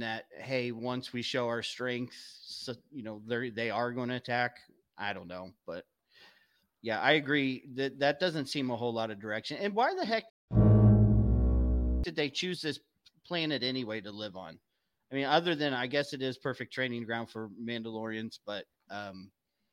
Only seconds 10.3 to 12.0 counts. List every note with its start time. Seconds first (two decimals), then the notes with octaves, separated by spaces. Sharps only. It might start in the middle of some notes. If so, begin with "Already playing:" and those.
10.53 A1 G#2
11.05 B1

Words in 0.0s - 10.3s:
that hey, once we show our strength, so, you know, they they are going to attack? I don't know, but yeah, I agree that that doesn't seem a whole lot of direction. And why the heck